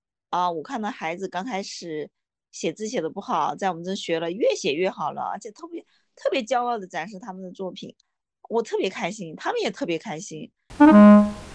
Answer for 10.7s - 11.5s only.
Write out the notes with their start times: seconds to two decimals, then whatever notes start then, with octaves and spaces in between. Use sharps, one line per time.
10.81 D4
10.86 D#4
10.92 G#3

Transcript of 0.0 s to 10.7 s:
啊，我看到孩子刚开始写字写的不好，在我们这学了，越写越好了，而且特别。特别骄傲的展示他们的作品，我特别开心，他们也特别开心，